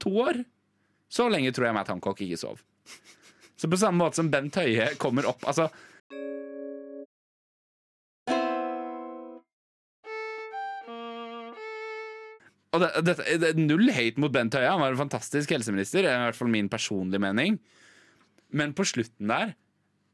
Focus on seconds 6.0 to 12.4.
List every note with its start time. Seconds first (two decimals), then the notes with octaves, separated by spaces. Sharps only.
6.10 C#4 G#4 C#5 D5
8.27 B3 C4 E4 C5
10.06 A4
10.52 G5
10.85 A#3
11.55 A4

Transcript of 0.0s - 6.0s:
To år? Så lenge tror jeg Matt Hancock ikke sov. Så på samme måte som Bent Høie kommer opp altså,